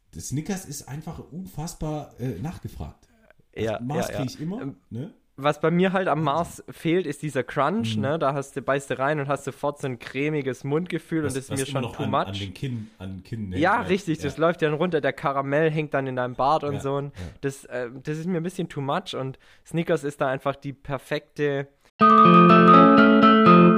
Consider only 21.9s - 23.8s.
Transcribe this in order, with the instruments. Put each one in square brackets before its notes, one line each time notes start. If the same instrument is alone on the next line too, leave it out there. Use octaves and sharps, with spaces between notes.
[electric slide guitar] A3 [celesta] D#6
[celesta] D6
D#6
[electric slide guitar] F3
[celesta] D#6
[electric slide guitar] A3 [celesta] E6
[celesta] D#6
[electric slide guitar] C#4 [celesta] E6
[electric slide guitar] A3 [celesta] F6
[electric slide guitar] A3 [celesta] E6
[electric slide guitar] F3 [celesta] D#6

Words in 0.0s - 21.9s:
das Snickers ist einfach unfassbar äh, nachgefragt. Ja, Mars ja, ja. kriege ich immer, ne? Was bei mir halt am Mars fehlt, ist dieser Mhm. Crunch, ne? Da hast du, beißt du rein und hast sofort so ein cremiges Mundgefühl und das ist mir schon too an, much. an den Kinn, an den Kinn Ja, hängt, richtig, das läuft dann runter, der Karamell hängt dann in deinem Bart und Ja, so. Und ja. das, äh, das ist mir ein bisschen too much und Snickers ist da einfach die perfekte